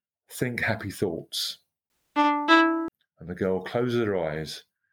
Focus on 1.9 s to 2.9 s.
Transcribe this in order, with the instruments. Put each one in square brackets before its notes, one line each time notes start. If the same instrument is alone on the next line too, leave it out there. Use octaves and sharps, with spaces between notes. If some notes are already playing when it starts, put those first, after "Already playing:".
[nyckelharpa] D4
E4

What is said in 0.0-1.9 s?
Think happy thoughts.